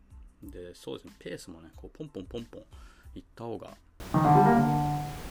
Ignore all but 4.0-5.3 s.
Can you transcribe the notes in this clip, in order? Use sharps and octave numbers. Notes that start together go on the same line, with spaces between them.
D#3
D3
G3
A#3
D3